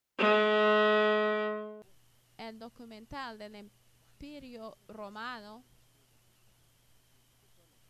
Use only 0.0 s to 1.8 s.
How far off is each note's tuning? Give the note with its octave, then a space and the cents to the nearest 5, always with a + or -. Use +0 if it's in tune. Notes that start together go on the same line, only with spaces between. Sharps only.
G#3 +40